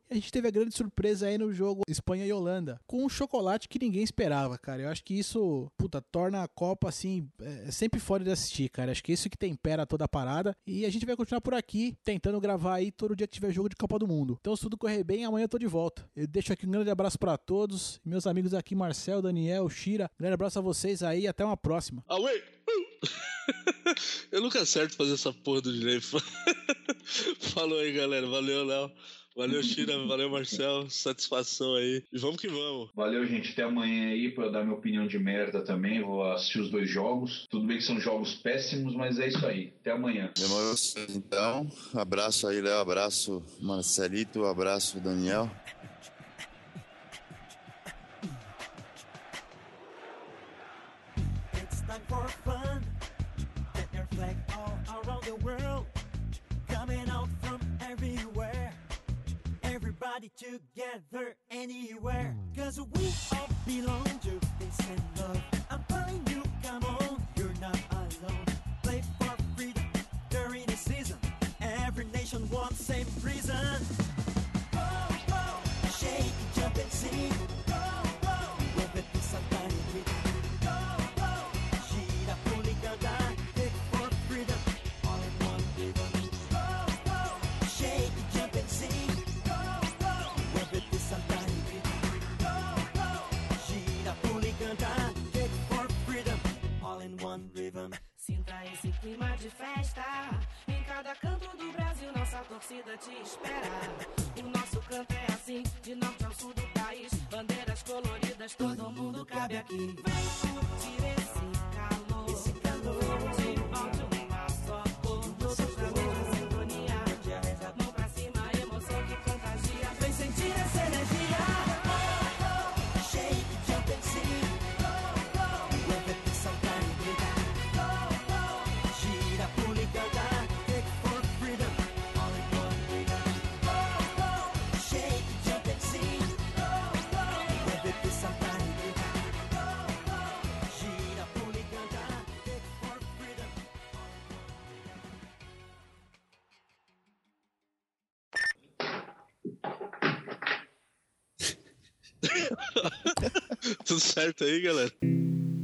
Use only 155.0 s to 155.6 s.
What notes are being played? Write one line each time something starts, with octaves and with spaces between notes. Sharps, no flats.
C3 E3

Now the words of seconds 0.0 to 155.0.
E a gente teve a grande surpresa aí no jogo Espanha e Holanda, com um chocolate que ninguém esperava, cara. Eu acho que isso, puta, torna a Copa assim, é, sempre fora de assistir, cara. Acho que isso que tempera toda a parada. E a gente vai continuar por aqui, tentando gravar aí todo dia que tiver jogo de Copa do Mundo. Então, se tudo correr bem, amanhã eu tô de volta. Eu deixo aqui um grande abraço pra todos, meus amigos aqui, Marcel, Daniel, Shira. Grande abraço a vocês aí, até uma próxima. Away! Eu nunca acerto fazer essa porra do delay. Falou aí, galera. Valeu, Léo. Valeu, Chira. Valeu, Marcel. Satisfação aí. E vamos que vamos. Valeu, gente. Até amanhã aí pra eu dar minha opinião de merda também. Vou assistir os dois jogos. Tudo bem que são jogos péssimos, mas é isso aí. Até amanhã. Demorou então. Abraço aí, Léo. Abraço, Marcelito. Abraço, Daniel. Certo aí, galera?